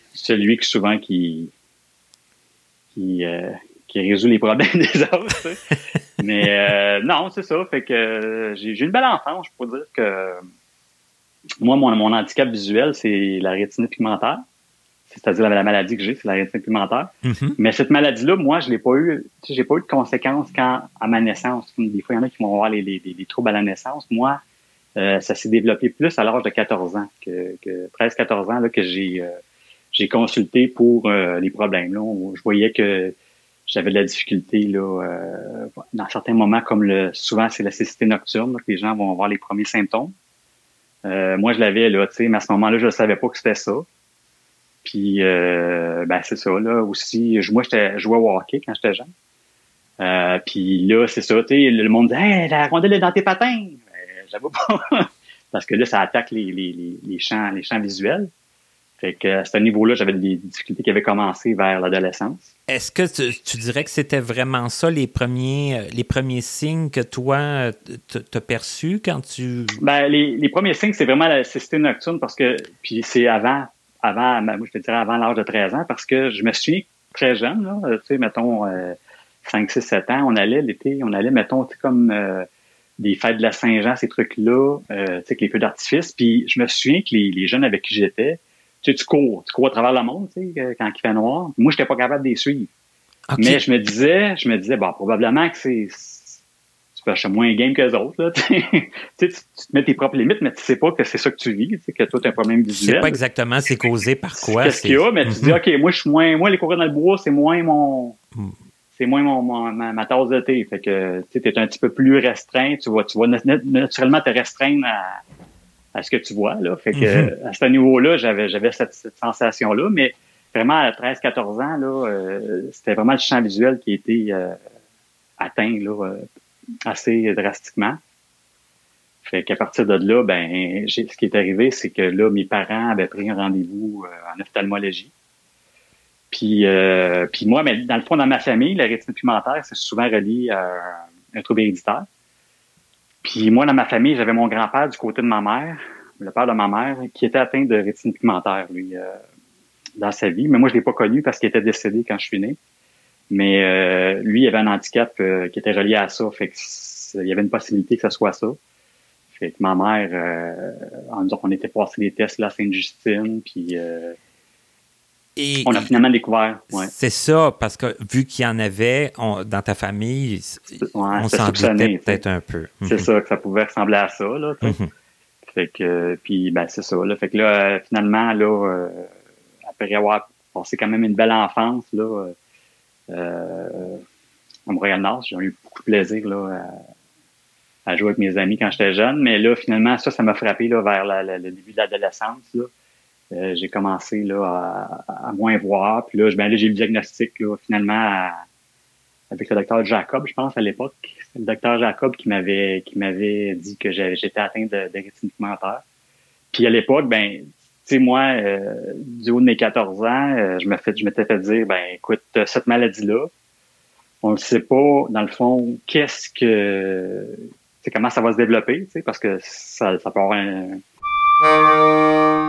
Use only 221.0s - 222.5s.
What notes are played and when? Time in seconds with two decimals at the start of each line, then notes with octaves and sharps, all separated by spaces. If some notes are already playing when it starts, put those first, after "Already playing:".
221.03 D6
221.42 D#3
221.63 D#3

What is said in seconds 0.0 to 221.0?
Celui qui souvent qui qui, euh, qui résout les problèmes des autres. Mais euh, non, c'est ça. Fait que j'ai, j'ai une belle enfance, je peux dire que moi, mon, mon handicap visuel, c'est la rétine pigmentaire. C'est-à-dire la, maladie que j'ai, c'est la rétine pigmentaire. Mm-hmm. Mais cette maladie-là, moi, je l'ai pas eu, j'ai pas eu de conséquences quand, à ma naissance. Des fois, il y en a qui vont avoir les, les, les, troubles à la naissance. Moi, euh, ça s'est développé plus à l'âge de 14 ans, que, que 13-14 ans, là, que j'ai, euh, j'ai consulté pour euh, les problèmes. Là. je voyais que j'avais de la difficulté là, dans certains moments, comme le souvent c'est la cécité nocturne, que les gens vont avoir les premiers symptômes. Euh, moi, je l'avais là, tu sais, mais à ce moment-là, je ne savais pas que c'était ça. Puis, euh, ben, c'est ça, là, aussi. Moi, j'étais jouais au hockey quand j'étais jeune. Euh, puis là, c'est ça, tu sais, le monde dit Hey, la rondelle est dans tes patins! J'avoue pas. Parce que là, ça attaque les, les, les, champs, les champs visuels. Fait que à ce niveau-là, j'avais des difficultés qui avaient commencé vers l'adolescence. Est-ce que tu, dirais que c'était vraiment ça les premiers, euh, les premiers signes que toi euh, t'as perçus quand tu. Ben, les, les premiers signes, c'est vraiment la cécité nocturne parce que puis c'est avant, avant, moi je te dirais avant l'âge de 13 ans, parce que je me suis très jeune, là, tu sais, mettons euh, 5, 6, 7 ans, on allait l'été, on allait, mettons, comme euh, des fêtes de la Saint-Jean, ces trucs-là, tu sais, avec les feux d'artifice. Puis je me souviens que les, les jeunes avec qui j'étais, tu sais, tu cours, tu cours à travers le monde, tu sais, quand il fait noir. Moi, j'étais pas capable de les suivre. Mais je me disais, je me disais, bon, probablement que c'est, tu fais moins game que les autres, là. tu, tu, te mets tes propres limites, mais tu sais pas que c'est ça que tu vis, tu sais, que toi, tu as un problème visuel. Tu sais pas exactement c'est causé par quoi. Qu'est-ce qu'il y a, mais tu dis, mm-hmm. OK, moi, je suis moins, moi, les courir dans le bois, c'est moins mon, mm. c'est moins mon, ma, tasse de thé. Fait que, tu es un petit peu plus restreint, tu vois, tu vas naturellement te restreindre à, à ce que tu vois, là. Fait que, mm-hmm. à ce niveau-là, j'avais, j'avais cette, cette sensation-là, mais vraiment à 13-14 ans, là, euh, c'était vraiment le champ visuel qui a été atteint là, assez drastiquement. Fait qu'à partir de là, ben, ce qui est arrivé, c'est que là, mes parents avaient pris un rendez-vous en ophtalmologie. Puis, euh, puis moi, mais dans le fond, dans ma famille, la rétine pigmentaire, c'est souvent relié à un trouble héréditaire. Puis moi, dans ma famille, j'avais mon grand-père du côté de ma mère, le père de ma mère, qui était atteint de rétine pigmentaire, lui, euh, dans sa vie. Mais moi, je l'ai pas connu parce qu'il était décédé quand je suis né. Mais euh, lui, il avait un handicap euh, qui était relié à ça. Fait que il y avait une possibilité que ce soit ça. Fait que ma mère, on, on était passé des tests là, à Sainte-Justine, puis on a finalement découvert. C'est ça, parce que vu qu'il y en avait dans ta famille, on s'en doutait peut-être un peu. C'est mhm. ça, que ça pouvait ressembler à ça. Là, mhm. Fait que, puis, ben, c'est ça. Là, fait que là, finalement, là, euh, après avoir passé quand même une belle enfance, là, euh, à Montréal-Nord, j'ai eu beaucoup de plaisir là, à, jouer avec mes amis quand j'étais jeune. Mais là, finalement, ça, ça m'a frappé là, vers le début de l'adolescence. Là. Euh, j'ai commencé là, à, moins voir. Puis là, ben, j'ai eu le diagnostic là, finalement avec le docteur Jacob, je pense, à l'époque. C'est le docteur Jacob qui m'avait qui m'avait dit que j'étais atteint de, de rétine. Puis à l'époque, ben, tu sais, moi, euh, du haut de mes 14 ans, euh, je me fait, je m'étais fait dire, ben, écoute, cette maladie-là, on ne sait pas, dans le fond, qu'est-ce que, tu comment ça va se développer, parce que ça, ça peut avoir un,